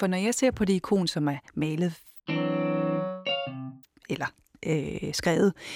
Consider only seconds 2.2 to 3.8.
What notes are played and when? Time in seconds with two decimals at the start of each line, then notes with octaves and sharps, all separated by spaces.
2.28 E3 F#3 C4 D4
3.27 C#5 F5
3.47 C3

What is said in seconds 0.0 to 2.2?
For når jeg ser på det ikon, som er malet